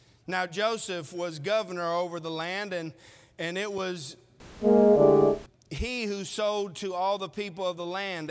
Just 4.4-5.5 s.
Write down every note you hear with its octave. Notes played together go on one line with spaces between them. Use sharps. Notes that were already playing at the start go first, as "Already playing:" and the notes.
G#3 A#3
D3 G#3 A3 E4 G4 D5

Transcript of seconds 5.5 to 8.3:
he who sold to all the people of the land.